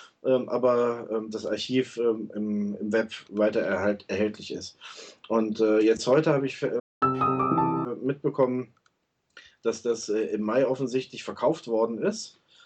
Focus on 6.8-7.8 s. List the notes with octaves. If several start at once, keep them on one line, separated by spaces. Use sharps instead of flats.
C3 E6
D#6
C3
D6
E3
A5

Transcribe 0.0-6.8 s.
ähm, aber ähm, das Archiv ähm, im, im, Web weiter erhalt, erhältlich ist. Und äh, jetzt heute habe ich